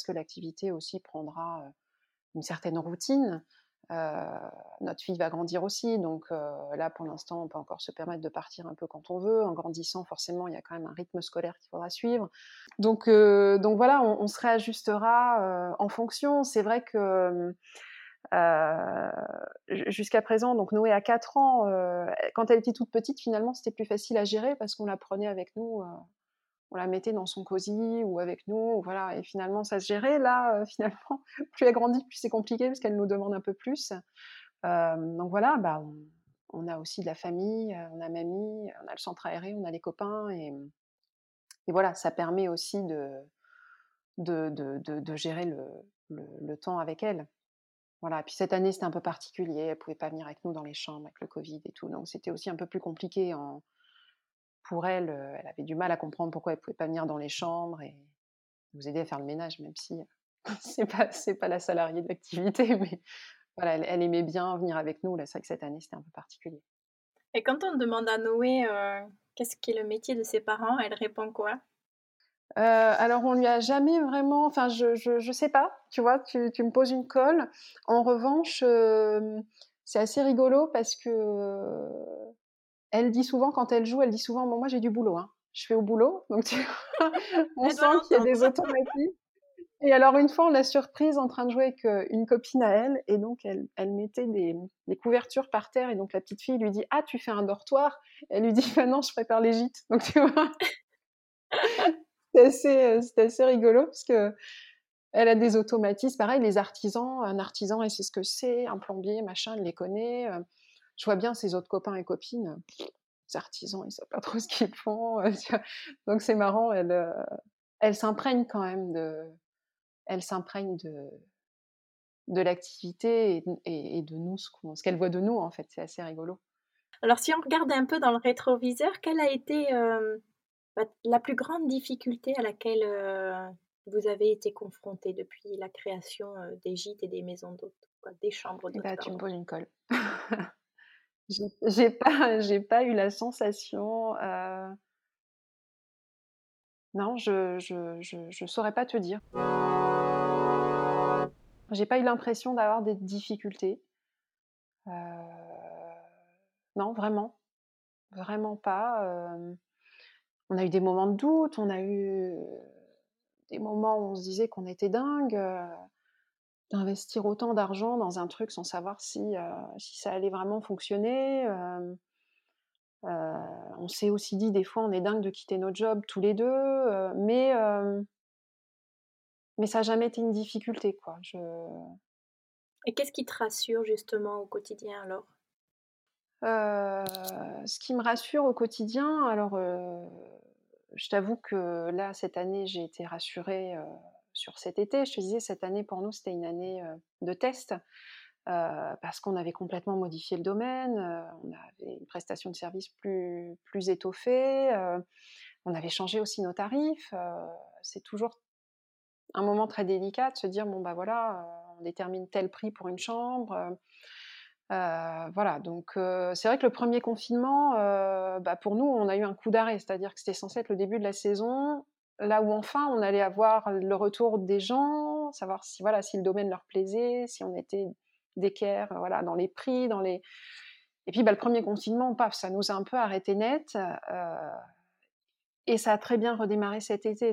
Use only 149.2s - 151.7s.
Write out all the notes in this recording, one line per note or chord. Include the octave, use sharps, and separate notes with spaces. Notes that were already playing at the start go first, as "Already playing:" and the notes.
D3 F#3 B3 F#4 G#4 B4